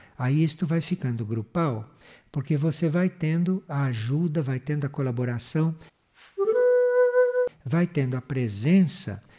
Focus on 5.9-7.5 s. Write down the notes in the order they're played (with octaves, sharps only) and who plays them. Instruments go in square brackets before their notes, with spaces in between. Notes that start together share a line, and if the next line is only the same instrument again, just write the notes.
[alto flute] G4
A4
B4